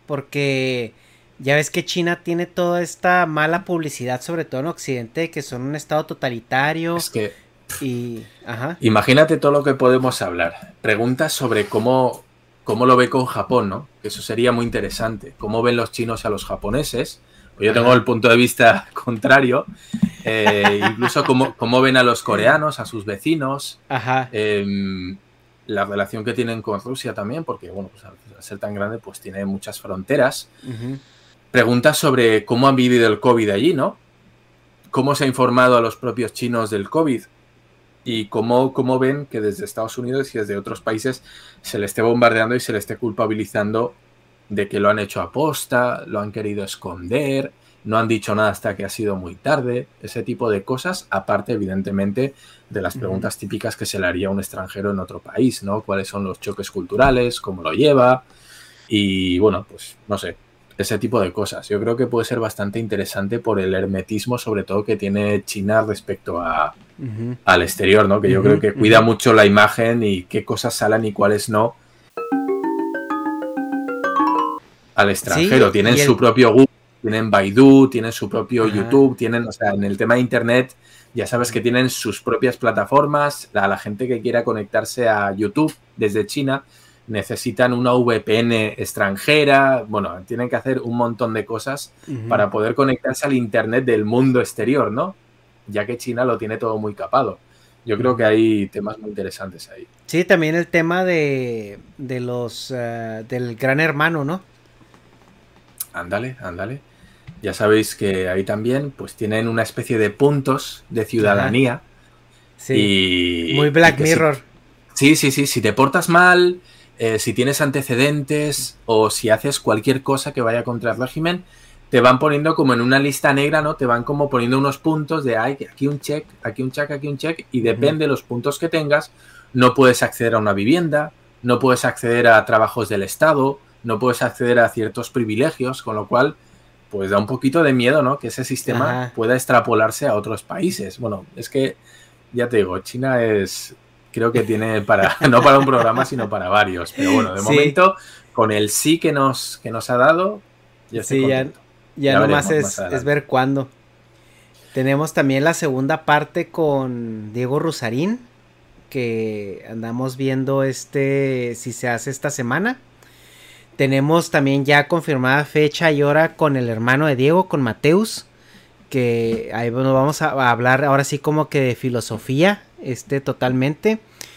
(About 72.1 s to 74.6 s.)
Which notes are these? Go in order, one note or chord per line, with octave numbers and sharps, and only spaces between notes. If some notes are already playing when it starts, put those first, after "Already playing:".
A#4
C#4
G4
E4
E4
C#5
D#4 D#6
D#4
C5
C#4
C#4
B4
C#5 D6
C#6
D#4
B5
A#4 C6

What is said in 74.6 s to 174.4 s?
al extranjero. Sí, tienen el... su propio Google, tienen Baidu, tienen su propio YouTube, tienen, o sea, en el tema de Internet, ya sabes que tienen sus propias plataformas. A la gente que quiera conectarse a YouTube desde China, necesitan una VPN extranjera, bueno, tienen que hacer un montón de cosas uh -huh. para poder conectarse al Internet del mundo exterior, ¿no? Ya que China lo tiene todo muy capado. Yo creo que hay temas muy interesantes ahí. Sí, también el tema de, de los uh, del gran hermano, ¿no? Ándale, ándale. Ya sabéis que ahí también pues tienen una especie de puntos de ciudadanía. Ajá. Sí. Y, muy Black y Mirror. Si, sí, sí, sí. Si te portas mal, eh, si tienes antecedentes o si haces cualquier cosa que vaya contra el régimen, te van poniendo como en una lista negra, ¿no? Te van como poniendo unos puntos de, ay, aquí un check, aquí un check, aquí un check, y depende de los puntos que tengas, no puedes acceder a una vivienda, no puedes acceder a trabajos del Estado, no puedes acceder a ciertos privilegios, con lo cual, pues da un poquito de miedo, ¿no? Que ese sistema Ajá. pueda extrapolarse a otros países. Bueno, es que, ya te digo, China es, creo que tiene para, no para un programa, sino para varios. Pero bueno, de sí. momento, con el sí que nos, que nos ha dado, ya sí, ya, ya, ya nomás es, es, ver cuándo. Tenemos también la segunda parte con Diego Rusarín, que andamos viendo este si se hace esta semana. Tenemos también ya confirmada fecha y hora con el hermano de Diego, con Mateus, que ahí bueno, vamos a hablar ahora sí como que de filosofía, este totalmente.